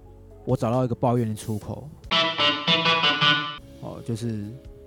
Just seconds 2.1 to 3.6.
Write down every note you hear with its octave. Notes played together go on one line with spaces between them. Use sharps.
E3
D3
E3
E3
D3
D3